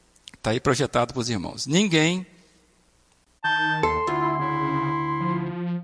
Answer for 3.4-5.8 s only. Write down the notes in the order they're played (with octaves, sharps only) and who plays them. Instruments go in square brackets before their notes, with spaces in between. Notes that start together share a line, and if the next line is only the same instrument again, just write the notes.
[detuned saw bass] D#3 [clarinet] A5 [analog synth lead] G6
[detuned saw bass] D#2 [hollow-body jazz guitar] A4 [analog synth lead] C6
[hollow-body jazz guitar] D2 [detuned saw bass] E4 [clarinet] F4
[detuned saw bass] C#3 [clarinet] E4
[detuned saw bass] F3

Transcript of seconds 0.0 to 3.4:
está aí projetado para os irmãos, ninguém